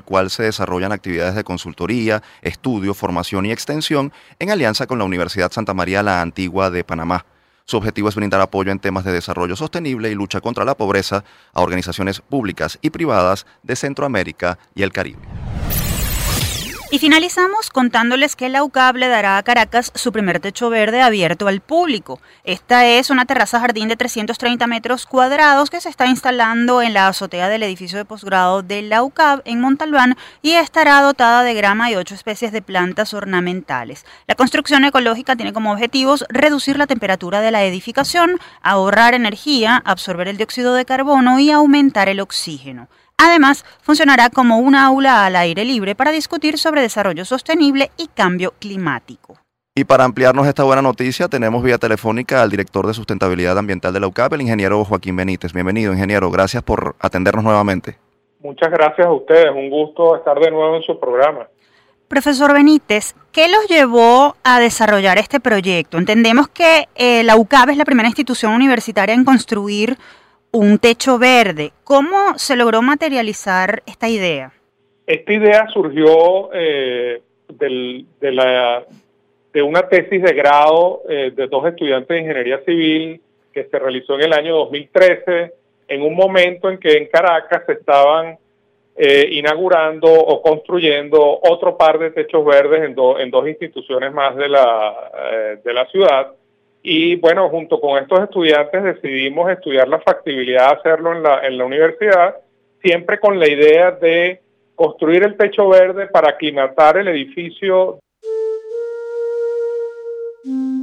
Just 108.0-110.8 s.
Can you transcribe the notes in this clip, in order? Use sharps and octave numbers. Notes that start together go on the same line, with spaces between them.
A4
A#4
C4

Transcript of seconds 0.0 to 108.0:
cual se desarrollan actividades de consultoría, estudio, formación y extensión en alianza con la Universidad Santa María la Antigua de Panamá. Su objetivo es brindar apoyo en temas de desarrollo sostenible y lucha contra la pobreza a organizaciones públicas y privadas de Centroamérica y el Caribe. Y finalizamos contándoles que la UCAP le dará a Caracas su primer techo verde abierto al público. Esta es una terraza jardín de 330 metros cuadrados que se está instalando en la azotea del edificio de posgrado de la UCAP en Montalbán y estará dotada de grama y ocho especies de plantas ornamentales. La construcción ecológica tiene como objetivos reducir la temperatura de la edificación, ahorrar energía, absorber el dióxido de carbono y aumentar el oxígeno. Además, funcionará como una aula al aire libre para discutir sobre desarrollo sostenible y cambio climático. Y para ampliarnos esta buena noticia, tenemos vía telefónica al director de sustentabilidad ambiental de la UCAP, el ingeniero Joaquín Benítez. Bienvenido, ingeniero. Gracias por atendernos nuevamente. Muchas gracias a ustedes. Un gusto estar de nuevo en su programa. Profesor Benítez, ¿qué los llevó a desarrollar este proyecto? Entendemos que eh, la UCAP es la primera institución universitaria en construir un techo verde. ¿Cómo se logró materializar esta idea? Esta idea surgió eh, de, la, de una tesis de grado eh, de dos estudiantes de ingeniería civil que se realizó en el año 2013, en un momento en que en Caracas se estaban eh, inaugurando o construyendo otro par de techos verdes en, en dos instituciones más de la, de la ciudad y bueno, junto con estos estudiantes decidimos estudiar la factibilidad de hacerlo en la, en la universidad, siempre con la idea de construir el techo verde para aclimatar el edificio